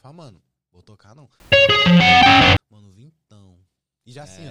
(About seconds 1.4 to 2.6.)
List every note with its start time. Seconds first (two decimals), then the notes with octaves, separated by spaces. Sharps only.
1.53 C#5
1.70 G#4
1.86 F3
2.00 C4 F#5
2.23 C#4 G5
2.41 B3 D4